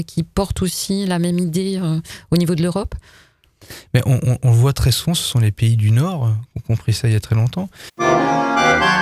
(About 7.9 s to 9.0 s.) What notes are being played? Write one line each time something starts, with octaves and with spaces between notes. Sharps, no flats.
E2 C3 D#3 A#3 F4 D6
A#3 C#4
D#2 B2 G4 F5 D6 F#6
F#3 C#5 A5 C6 G6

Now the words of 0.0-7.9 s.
et qui portent aussi la même idée euh, au niveau de l'Europe? Mais on, le voit très souvent, ce sont les pays du Nord qui ont compris ça il y a très longtemps,